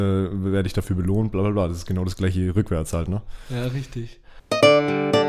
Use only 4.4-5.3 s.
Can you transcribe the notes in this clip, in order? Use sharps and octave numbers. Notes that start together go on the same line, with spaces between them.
D#5
D3 D5
G3
D3 D5